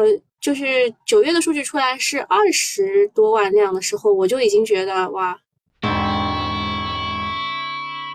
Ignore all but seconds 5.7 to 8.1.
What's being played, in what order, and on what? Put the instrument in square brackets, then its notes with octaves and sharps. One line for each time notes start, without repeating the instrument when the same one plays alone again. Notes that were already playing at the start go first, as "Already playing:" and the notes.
[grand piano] E1 G#2 [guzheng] D3 C4 [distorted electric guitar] E4 [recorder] C#6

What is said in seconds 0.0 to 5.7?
就是九月的数据出来是二十多万辆的时候，我就已经觉得哇，